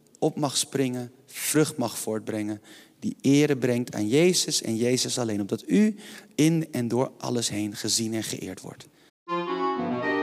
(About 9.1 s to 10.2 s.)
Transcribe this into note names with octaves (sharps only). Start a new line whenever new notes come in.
F3 F4
C#4 E4 F#4
G2 D3 F3 B3
B2
D4 G4 A#4 D#5